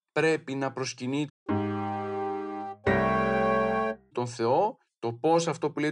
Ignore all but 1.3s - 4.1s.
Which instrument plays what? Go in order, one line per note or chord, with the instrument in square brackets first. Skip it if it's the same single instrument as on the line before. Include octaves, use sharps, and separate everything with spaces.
[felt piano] G#2 [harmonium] G4
[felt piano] C2 G3 A#6 [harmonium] A3 C#5 G5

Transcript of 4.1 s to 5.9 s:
τον Θεό το πώς αυτό που λέει